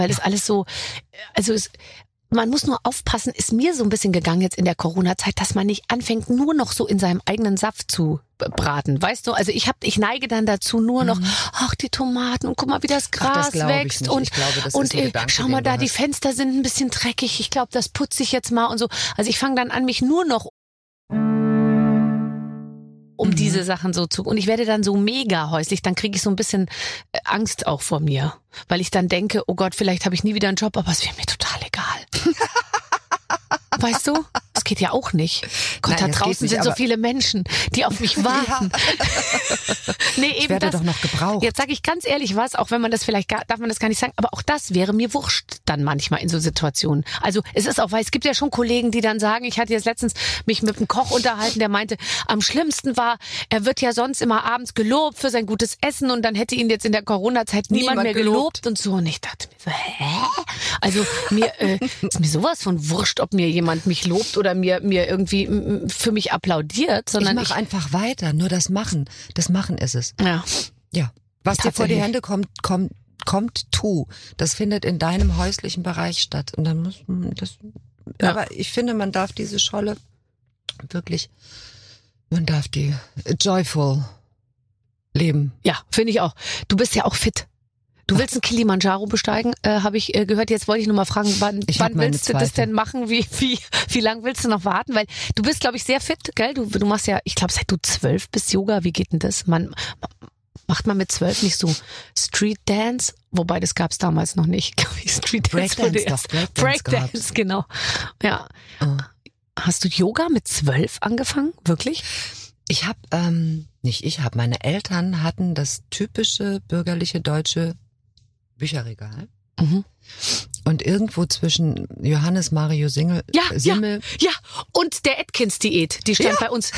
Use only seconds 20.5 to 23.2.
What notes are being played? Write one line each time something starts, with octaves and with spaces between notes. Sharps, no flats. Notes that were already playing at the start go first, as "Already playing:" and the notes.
D3 A3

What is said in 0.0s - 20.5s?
Weil das alles so, also es, man muss nur aufpassen, ist mir so ein bisschen gegangen jetzt in der Corona-Zeit, dass man nicht anfängt, nur noch so in seinem eigenen Saft zu braten, weißt du? Also ich hab, ich neige dann dazu nur noch, ach die Tomaten und guck mal, wie das Mhm. Ach, das Gras wächst und glaube, das und äh, Gedanke, schau mal da, die. Fenster sind ein bisschen dreckig. Ich glaube, das putze ich jetzt mal und so. Also ich fange dann an, mich nur noch Mhm.